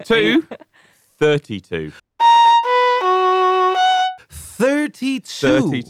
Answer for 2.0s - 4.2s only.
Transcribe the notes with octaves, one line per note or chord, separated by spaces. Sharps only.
A#5
B4
F#4
F#5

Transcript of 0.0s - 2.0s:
Two, 32.